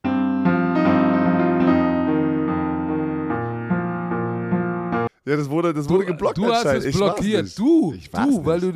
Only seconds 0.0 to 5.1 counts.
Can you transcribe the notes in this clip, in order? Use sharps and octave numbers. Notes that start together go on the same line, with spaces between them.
G2 C4
F3
D#4
G2 C4
D#4
F3
F4
C4
F2 D#4
D#3
F2
D#3
A#2
F3
A#2
F3
A#2 A#3